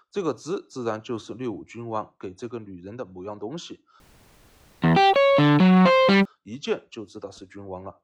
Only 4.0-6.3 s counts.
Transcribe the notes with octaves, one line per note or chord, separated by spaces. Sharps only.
E2
G4
C#5
D3
F#3
C5
G3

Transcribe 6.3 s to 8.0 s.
一见就知道是君王了。